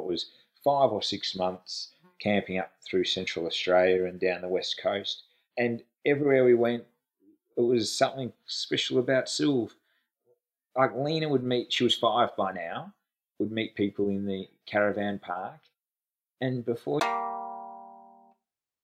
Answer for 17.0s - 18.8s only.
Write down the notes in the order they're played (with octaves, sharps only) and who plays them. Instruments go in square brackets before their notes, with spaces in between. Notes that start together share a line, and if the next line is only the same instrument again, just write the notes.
[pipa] G3 A#3